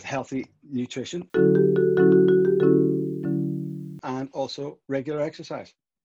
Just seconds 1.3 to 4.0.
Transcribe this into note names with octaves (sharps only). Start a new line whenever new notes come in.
D3 F#3 C#4 E4 F#4 A4
G4
F#4 A4
D3 F#3 C#4 E4 F#4 A4
F#4
F#4
G4
D3 F#3 C#4 E4 F#4 A4
D3 F#3 C#4 E4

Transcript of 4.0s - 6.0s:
and also regular exercise.